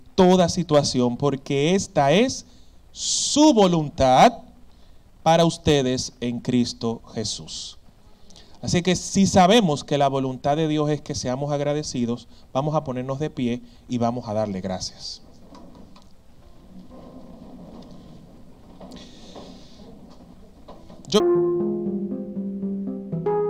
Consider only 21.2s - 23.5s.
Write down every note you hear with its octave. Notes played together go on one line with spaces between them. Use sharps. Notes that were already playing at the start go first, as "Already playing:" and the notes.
Already playing: F4
E3
G#3
G3
C4
G3
G3
C4
E3
G#4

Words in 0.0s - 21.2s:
toda situación porque esta es su voluntad para ustedes en Cristo Jesús. Así que si sabemos que la voluntad de Dios es que seamos agradecidos, vamos a ponernos de pie y vamos a darle gracias. Yo